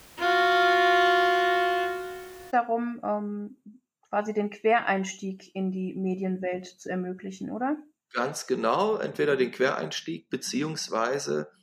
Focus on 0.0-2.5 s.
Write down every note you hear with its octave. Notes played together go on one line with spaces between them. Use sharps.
F4 F#4